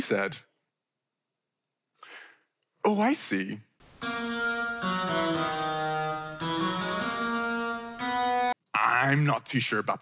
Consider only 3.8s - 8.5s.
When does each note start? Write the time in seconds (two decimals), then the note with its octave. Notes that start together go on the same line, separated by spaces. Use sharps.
4.03 A#3
4.83 F#3
5.09 E3
5.35 D#3
6.41 E3
6.61 F#3
6.81 G#3
7.01 A#3
8.00 B3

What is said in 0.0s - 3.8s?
said, Oh, I see.